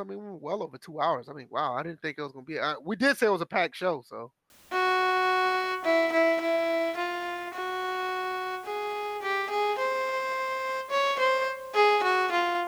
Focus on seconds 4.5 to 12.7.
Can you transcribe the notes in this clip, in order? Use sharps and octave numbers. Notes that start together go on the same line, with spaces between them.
F#4
E4
E4
E4
F4
F#4
G#4
G4
G#4
C5
C#5
C5
G#4
F#4
F4